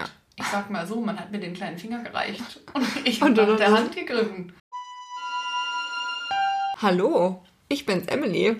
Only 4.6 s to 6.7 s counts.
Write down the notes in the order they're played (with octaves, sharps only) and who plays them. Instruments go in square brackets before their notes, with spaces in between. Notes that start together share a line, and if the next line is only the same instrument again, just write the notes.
[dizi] B5
[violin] F6
[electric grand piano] G5